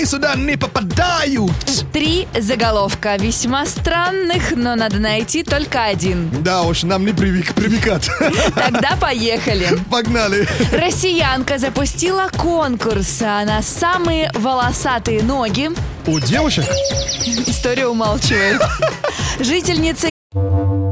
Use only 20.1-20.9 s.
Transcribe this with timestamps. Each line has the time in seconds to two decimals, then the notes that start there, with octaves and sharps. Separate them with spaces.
20.35 G2
20.50 G2